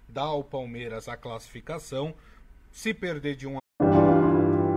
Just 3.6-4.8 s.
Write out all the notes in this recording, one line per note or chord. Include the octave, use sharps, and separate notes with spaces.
G2 E3 G3 D4
F4
F4
E4